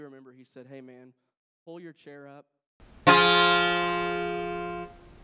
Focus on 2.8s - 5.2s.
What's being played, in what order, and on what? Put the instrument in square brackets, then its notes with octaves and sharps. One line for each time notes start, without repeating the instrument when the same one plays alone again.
[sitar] F3 F4 G#4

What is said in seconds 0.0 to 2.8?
remember he said, "Hey, man, pull your chair up,